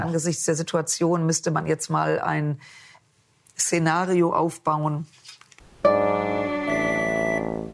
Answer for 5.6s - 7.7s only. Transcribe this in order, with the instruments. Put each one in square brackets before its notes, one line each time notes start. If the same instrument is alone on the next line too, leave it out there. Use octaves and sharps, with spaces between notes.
[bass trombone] G#2 [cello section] F#3 D4 [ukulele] D5
[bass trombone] A1 [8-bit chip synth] E5 B6